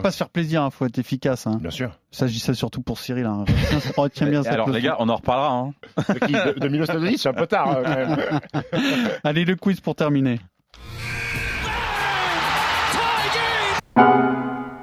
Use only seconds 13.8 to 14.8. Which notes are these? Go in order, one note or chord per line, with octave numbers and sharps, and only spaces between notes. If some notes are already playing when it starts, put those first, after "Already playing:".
C3 B3 G#4 F#5 F6